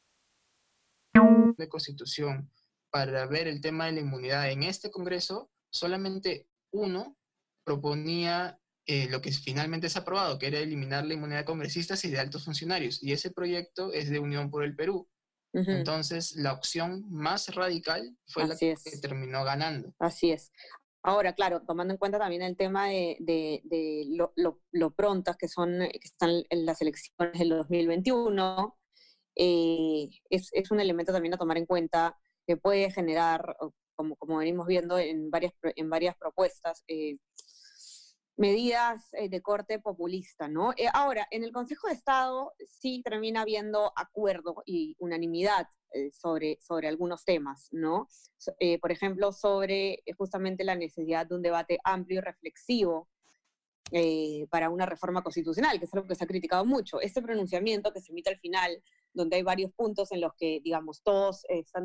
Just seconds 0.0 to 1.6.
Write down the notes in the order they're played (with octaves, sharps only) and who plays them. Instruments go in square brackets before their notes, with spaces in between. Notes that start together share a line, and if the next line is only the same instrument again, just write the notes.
[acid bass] A3 [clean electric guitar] A#3